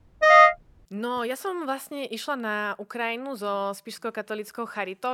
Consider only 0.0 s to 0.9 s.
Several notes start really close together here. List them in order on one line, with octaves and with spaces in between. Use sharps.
D#5 D#6 F5